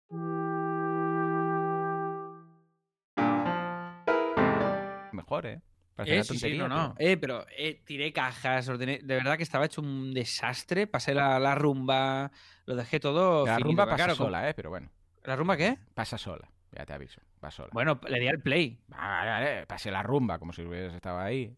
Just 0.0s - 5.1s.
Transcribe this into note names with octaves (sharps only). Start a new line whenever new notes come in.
E3 G4
G2 A#2 D3
F3
E4 G#4 A#4 B4
E2 G#2 C3 A3
G3 D5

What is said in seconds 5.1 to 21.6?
mejor, ¿eh? Parece Eh, una sí, no, no. pero- Eh, pero eh, tiré cajas, ordené. De verdad que estaba hecho un desastre. Pasé la, la rumba, lo dejé todo. La finito. rumba pasa claro, sola, ¿eh? Pero bueno, ¿La rumba qué? pasa sola, ya te aviso, va sola. Bueno, le di al play. Vale, vale, pasé la rumba, como si hubieras estado ahí.